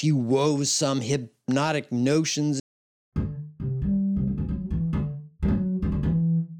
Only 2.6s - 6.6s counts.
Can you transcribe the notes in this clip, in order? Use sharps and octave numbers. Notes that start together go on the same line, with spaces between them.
D3
C3
G3
C3
D3
E3
F#3
E3
D3
G3
F#3
E3
D3
E3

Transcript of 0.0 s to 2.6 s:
you wove some hypnotic notions